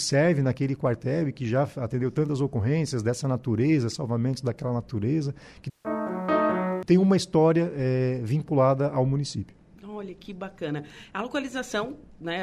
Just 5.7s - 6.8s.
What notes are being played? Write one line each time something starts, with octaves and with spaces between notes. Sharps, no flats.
A3 D#4
F#3
A3 D#4
F#3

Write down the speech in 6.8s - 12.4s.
tem uma história é, vinculada ao município. Olha que bacana. A localização, né?